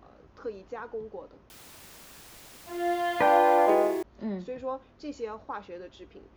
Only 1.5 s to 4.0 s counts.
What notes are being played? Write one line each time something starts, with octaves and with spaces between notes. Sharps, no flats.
F4
D4 B4 G5
G#3 E4 F#4 G4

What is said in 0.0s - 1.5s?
特意加工过的。